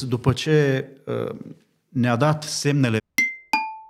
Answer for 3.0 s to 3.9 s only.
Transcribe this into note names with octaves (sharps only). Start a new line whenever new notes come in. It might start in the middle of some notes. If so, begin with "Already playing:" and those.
C7
A5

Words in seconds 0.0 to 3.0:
după ce uh, ne-a dat semnele